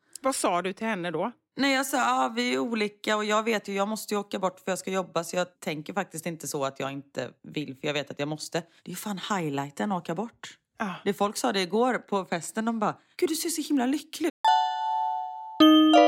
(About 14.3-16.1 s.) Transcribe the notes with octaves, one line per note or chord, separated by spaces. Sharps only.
F#5 A5
D#4 G7
B4 D5 F5